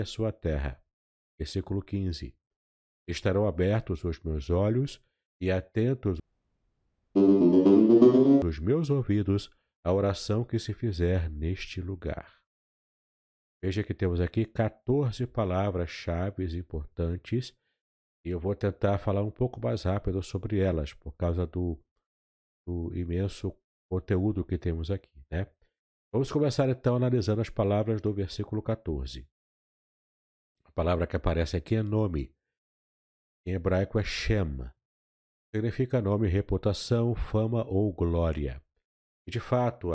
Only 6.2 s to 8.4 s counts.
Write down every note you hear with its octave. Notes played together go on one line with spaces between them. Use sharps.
G2
G2
F2
F#2
G2
A2
A#2
B2
C3
C#3